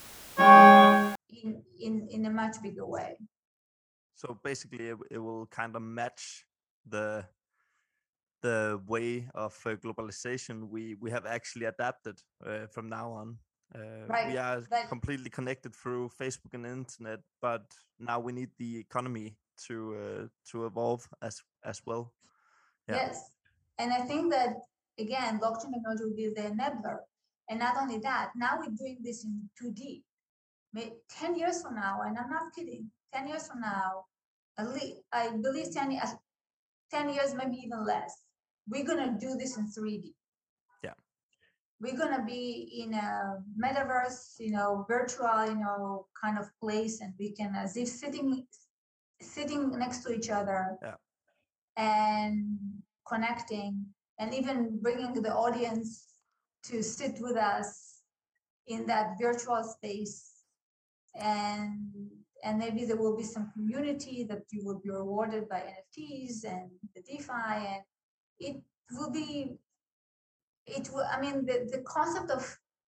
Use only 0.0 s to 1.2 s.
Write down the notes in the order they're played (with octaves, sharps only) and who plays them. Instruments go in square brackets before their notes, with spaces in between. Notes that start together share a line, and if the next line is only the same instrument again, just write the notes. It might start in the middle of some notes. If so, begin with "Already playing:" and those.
[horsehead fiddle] G#3 G5 [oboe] C#5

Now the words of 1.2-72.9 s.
in, in, in a much bigger way So basically, it, it will kind of match the the way of uh, globalization we we have actually adapted uh, from now on. Uh, Right, We are but- completely connected through Facebook and internet, but now we need the economy to uh, to evolve as as well. Yeah. Yes. And I think that, again, blockchain technology will be the enabler. And not only that, now we're doing this in 2D. May- 10 years from now, and I'm not kidding, 10 years from now, at least, I believe 10, 10 years, maybe even less, we're going to do this in 3D. Yeah. we're gonna be in a metaverse, you know, virtual, you know, kind of place, and we can as if sitting sitting next to each other Yeah. and connecting and even bringing the audience to sit with us in that virtual space. And and maybe there will be some community that you will be rewarded by nfts and the defi and it will be it will i mean the, the concept of